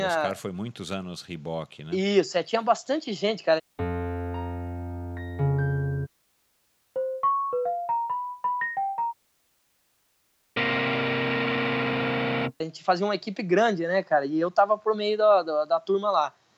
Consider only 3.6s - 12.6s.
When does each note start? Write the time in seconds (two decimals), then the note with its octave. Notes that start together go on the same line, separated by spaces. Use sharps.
3.79 F2
4.34 A#5
5.17 A#6
5.39 C#3
5.58 G6
6.96 C5
7.23 C#6
7.53 B4
7.65 F5
7.89 A#5
8.10 B5
8.44 B5
8.61 A#6
8.77 G5
8.98 A#5
10.57 C3 A#3